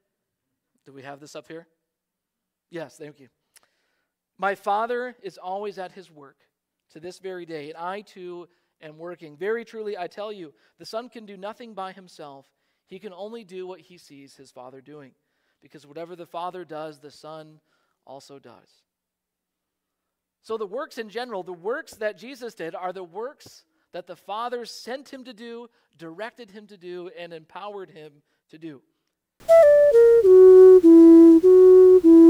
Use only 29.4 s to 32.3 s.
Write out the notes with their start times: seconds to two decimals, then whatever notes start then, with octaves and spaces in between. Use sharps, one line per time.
29.49 E5
29.63 D5
29.93 A#4
30.23 G4
30.27 F#4
30.83 E4
31.43 F#4
32.04 E4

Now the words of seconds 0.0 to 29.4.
Do we have this up here? Yes, thank you. My Father is always at his work to this very day, and I too am working. Very truly, I tell you, the Son can do nothing by himself. He can only do what he sees his Father doing, because whatever the Father does, the Son also does. So, the works in general, the works that Jesus did, are the works that the Father sent him to do, directed him to do, and empowered him to do.